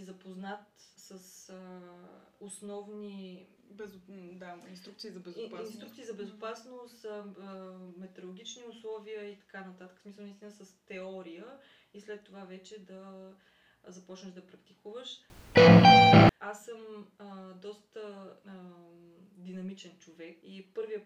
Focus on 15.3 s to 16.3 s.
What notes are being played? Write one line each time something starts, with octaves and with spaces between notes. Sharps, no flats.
A2 F3 B4
G5
A2 E3 G3